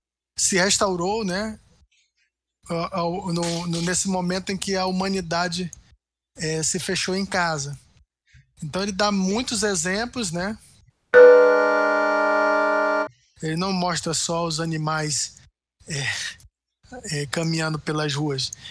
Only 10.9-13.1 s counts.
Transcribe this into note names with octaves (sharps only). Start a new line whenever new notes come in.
G#3 D4 A#4 B4 F#6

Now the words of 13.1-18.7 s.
Ele não mostra só os animais é, é, caminhando pelas ruas.